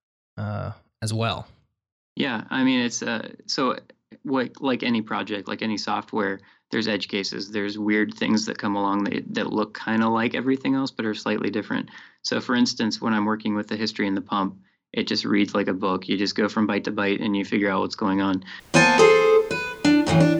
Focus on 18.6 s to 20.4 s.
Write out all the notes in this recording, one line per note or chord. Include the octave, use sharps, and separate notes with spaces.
A#3 B3 C5 G#5 A5
G#4 A4 C5
B4
D4
F#2 A2 D3 E3
D4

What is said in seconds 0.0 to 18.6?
uh, as well. Yeah, I mean it's uh, so what like any project, like any software, there's edge cases. There's weird things that come along that that look kind of like everything else, but are slightly different. So, for instance, when I'm working with the history in the pump, it just reads like a book. You just go from byte to byte and you figure out what's going on.